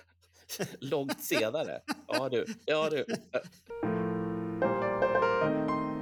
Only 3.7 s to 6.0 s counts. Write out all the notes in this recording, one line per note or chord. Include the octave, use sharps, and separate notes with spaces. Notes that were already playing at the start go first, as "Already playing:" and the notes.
Already playing: A#4
A2 F3 A3
A#2 G3 A#3 C5
D5
C5
C5
A#4
D#3 A3 C4 D#5
C6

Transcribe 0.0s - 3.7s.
Långt senare. Ja du. Ja, du.